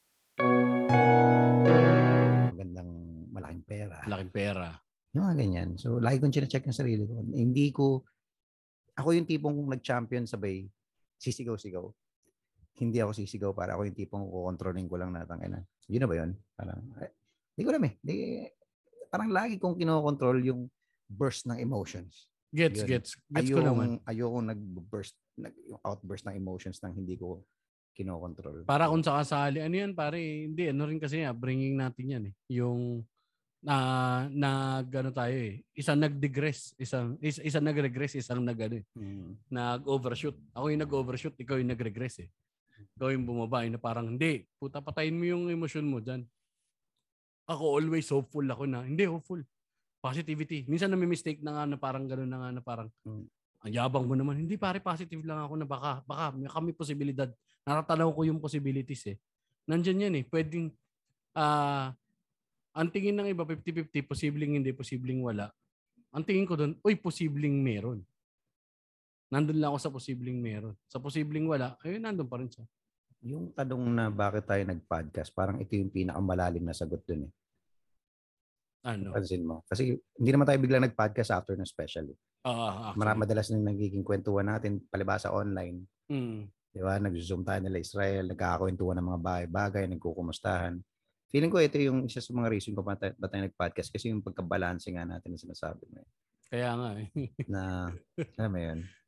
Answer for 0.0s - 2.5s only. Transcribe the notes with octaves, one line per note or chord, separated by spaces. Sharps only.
B2 C#5
B2 D4 E4 A#4 F#5 G#5
D#3 E3 G3 D#4 F#4 C#5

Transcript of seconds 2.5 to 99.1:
magandang malaking pera. Laking pera. Yung mga ganyan. So, lagi kong chinecheck yung sarili ko. Hindi ko, ako yung tipong nag-champion sabay, sisigaw-sigaw. Hindi ako sisigaw para ako yung tipong kukontrolin ko lang natang ina. Yun na ba yun? Parang, eh, hindi ko alam eh. Di, parang lagi kong kinokontrol yung burst ng emotions. Gets, Yun. gets. Gets ko naman. Ayokong nag-burst, nag, yung outburst ng emotions nang hindi ko kinokontrol. Para kung sakasali, ano yan pare, hindi, ano rin kasi nga, bringing natin yan eh. Yung, na, nag, ano tayo eh, isang nag-digress, isang, is, isang nag-regress, isang nag, ano eh, Mm. nag-overshoot. Ako yung nag-overshoot, ikaw yung nag-regress eh. Ikaw yung bumaba, yung na parang, hindi, puta, patayin mo yung emosyon mo dyan. Ako always hopeful ako na, hindi, hopeful. Positivity. Minsan na may mistake na nga na parang gano'n na nga na parang, Mm. ang yabang mo naman. Hindi pare, positive lang ako na baka, baka may kami posibilidad. Natatanaw ko yung possibilities eh. Nandyan yan eh. Pwedeng, ah, ang tingin ng iba 50-50, posibleng hindi, posibleng wala. Ang tingin ko doon, uy, posibleng meron. Nandun lang ako sa posibleng meron. Sa posibleng wala, ayun, nandun pa rin siya. Yung tanong na bakit tayo nag-podcast, parang ito yung pinakamalalim na sagot dun eh. Ano? Pansin mo. Kasi hindi naman tayo biglang nag-podcast after ng special. Eh. Ah, actually. Marami madalas na nagiging kwentuhan natin palibasa online. Mm. Di ba? Nag-zoom tayo nila Israel, nagkakakwentuhan ng mga bagay-bagay, nagkukumustahan. Feeling ko ito yung isa sa mga reason ko ba tayo, ba tayo nag-podcast kasi yung pagkabalanse nga natin na sinasabi mo eh. Kaya nga eh. Na, alam mo yun,